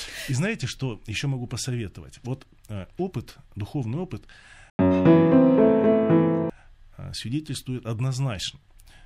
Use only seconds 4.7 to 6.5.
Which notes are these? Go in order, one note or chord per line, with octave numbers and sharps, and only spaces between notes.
F#2
E3
C4
A3
A3
E3